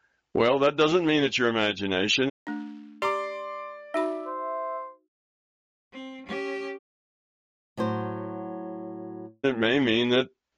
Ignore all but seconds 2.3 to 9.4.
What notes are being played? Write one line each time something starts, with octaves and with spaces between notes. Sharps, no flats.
A3 D4
G4 D5 A#5 C6 D6
D#4 F#4 E5 B5
C5
C4
C#4 G4
A2 F#3 F#4 C5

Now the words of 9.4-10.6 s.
It may mean that